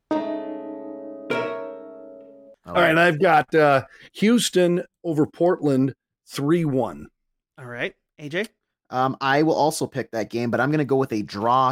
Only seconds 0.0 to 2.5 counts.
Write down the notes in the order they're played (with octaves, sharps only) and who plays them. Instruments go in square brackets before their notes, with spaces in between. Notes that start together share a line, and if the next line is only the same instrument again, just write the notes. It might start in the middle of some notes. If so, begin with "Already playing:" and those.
[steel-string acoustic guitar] C#3 G#3 A3 [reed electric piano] D#4
[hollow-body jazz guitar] A#4 C#5 E5